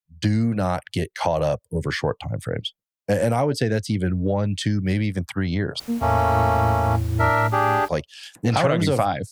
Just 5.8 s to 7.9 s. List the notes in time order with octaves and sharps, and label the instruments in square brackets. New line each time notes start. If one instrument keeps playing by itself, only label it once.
[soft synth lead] A#3
[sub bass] E2 [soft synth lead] A2 [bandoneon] A3 A#3 C#4
[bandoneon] D4 A#4 E5
D4 G4 G#4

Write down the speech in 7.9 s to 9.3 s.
Like in I terms of five.